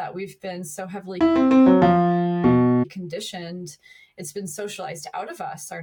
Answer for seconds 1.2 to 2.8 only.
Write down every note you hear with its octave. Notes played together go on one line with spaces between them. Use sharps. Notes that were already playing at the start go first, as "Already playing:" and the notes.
E4
C4
C4
F#3
F3
B2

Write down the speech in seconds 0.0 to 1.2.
that we've been so heavily